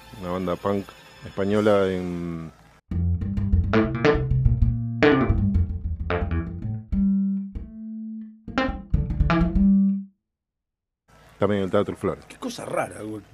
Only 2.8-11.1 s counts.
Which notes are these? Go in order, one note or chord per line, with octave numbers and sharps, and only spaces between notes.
F2
G2
G2
F2
G2
A2
C3
A#2
D3
C3
C3
A#2
A#2
D3
C3
A#2
A2
G2
F2
F2
E2
E2
F2
F2
E2
F2
A2
G3
A3
A#3
C4
D4
E3
D3
D3
D3
E3
F3
G3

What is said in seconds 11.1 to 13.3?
también en el Teatro Flores. Qué cosa rara, güey.